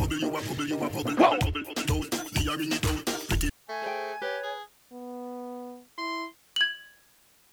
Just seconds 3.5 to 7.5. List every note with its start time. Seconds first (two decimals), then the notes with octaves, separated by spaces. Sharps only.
3.69 A3 G#5
3.82 G#4 C5 G5
4.21 G4 B4 C#5
4.43 G#4
4.93 B3
5.98 E4 C6
6.56 G#6 F#7